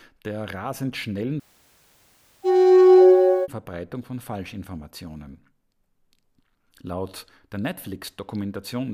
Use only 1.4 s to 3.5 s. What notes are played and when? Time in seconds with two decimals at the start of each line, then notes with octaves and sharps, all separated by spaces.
2.44 F#4 G5
3.00 C#5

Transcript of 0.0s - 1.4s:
der rasend schnellen